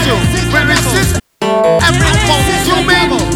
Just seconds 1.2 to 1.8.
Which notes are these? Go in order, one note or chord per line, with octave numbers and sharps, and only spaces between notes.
G3 A3
E3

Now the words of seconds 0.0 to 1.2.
you. We resist